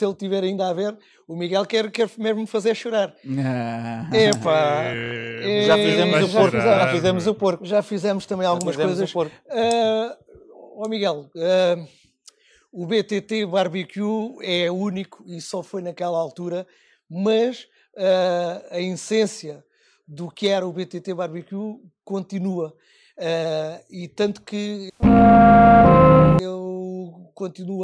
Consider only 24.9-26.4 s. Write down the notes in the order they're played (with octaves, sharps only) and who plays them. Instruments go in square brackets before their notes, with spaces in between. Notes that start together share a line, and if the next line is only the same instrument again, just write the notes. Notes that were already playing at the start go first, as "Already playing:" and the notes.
[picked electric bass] D#1 G#3 C4 [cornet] A#3
[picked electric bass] E1 D#3 F#3 [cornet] C4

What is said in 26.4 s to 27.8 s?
eu continuo